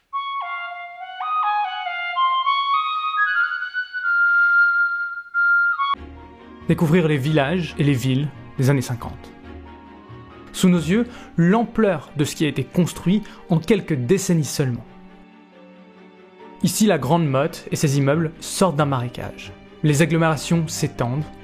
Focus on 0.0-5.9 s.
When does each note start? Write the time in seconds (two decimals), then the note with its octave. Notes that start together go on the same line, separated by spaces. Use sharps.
0.13 C#6
0.41 F5
0.70 F5
1.00 F#5
1.21 D#6
1.43 G#5
1.64 F#5
1.86 F5
2.16 C6
2.45 C#6
2.74 D#6
3.17 G#6
3.26 F#6
3.34 F6
3.43 F#6
3.60 F#6
4.03 F6
5.34 F6
5.73 D#6
5.78 C#6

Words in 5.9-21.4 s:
découvrir les villages et les villes des années 50. Sous nos yeux, l'ampleur de ce qui a été construit en quelques décennies seulement. Ici, la Grande Motte et ses immeubles sortent d'un marécage. Les agglomérations s'étendent,